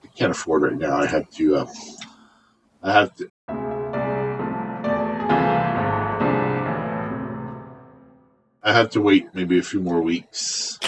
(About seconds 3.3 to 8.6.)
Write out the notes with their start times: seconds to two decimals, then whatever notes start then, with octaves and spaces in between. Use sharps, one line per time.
3.48 D2 C3 G#3 E5
3.71 E5
3.93 C2 C3 G#3 D5
4.39 C2 C3 F3 A3
4.84 E2 B2 A3 D5
5.20 G#4
5.29 C2 C3 E3 A3 F4
5.75 G#1 G#2 F3 A3
6.20 C2 C3 F3 G#3 D4
6.66 B1 A2 E3 A3
7.10 E1 D2 C3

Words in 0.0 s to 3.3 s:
can't afford right now. I have to. Uh, I have to.